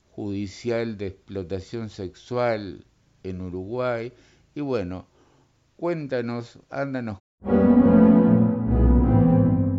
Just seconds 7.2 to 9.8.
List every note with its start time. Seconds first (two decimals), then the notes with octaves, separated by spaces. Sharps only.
7.44 F2 G3 G#3 A#3 B3 C#4
7.78 F1 F3 A3 B3 C#4
8.27 A#2
8.65 B1 A#2 C#3 E3 G#3 B3
9.01 G#1 A2 E3 B3 C4
9.37 G2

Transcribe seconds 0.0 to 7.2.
judicial de explotación sexual en Uruguay. Y bueno, cuéntanos, ándanos